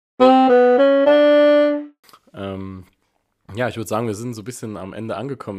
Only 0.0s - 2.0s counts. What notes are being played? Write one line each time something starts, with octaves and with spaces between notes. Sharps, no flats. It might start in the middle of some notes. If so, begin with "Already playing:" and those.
C4
B3
C#4
D4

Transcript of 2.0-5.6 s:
Ähm, ja, ich würde sagen, wir sind so ein bisschen am Ende angekommen.